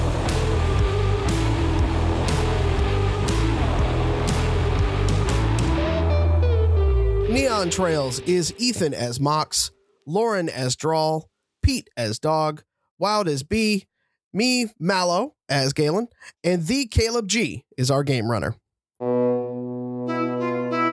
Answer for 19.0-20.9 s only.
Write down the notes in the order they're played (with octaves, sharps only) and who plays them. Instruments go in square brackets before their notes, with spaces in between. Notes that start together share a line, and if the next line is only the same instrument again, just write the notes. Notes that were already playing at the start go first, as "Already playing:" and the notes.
Already playing: [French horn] B2
B2
[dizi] E4
F4
E4